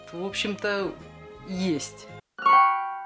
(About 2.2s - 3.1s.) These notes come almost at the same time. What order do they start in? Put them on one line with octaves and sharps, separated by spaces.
F#6 F6 C#6 B5 G5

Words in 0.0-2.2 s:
в общем-то, есть.